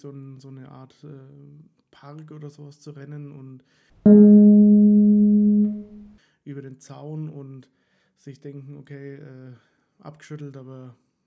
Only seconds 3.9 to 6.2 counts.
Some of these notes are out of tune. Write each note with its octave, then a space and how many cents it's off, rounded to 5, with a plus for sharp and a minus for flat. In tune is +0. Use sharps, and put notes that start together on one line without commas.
G#3 +5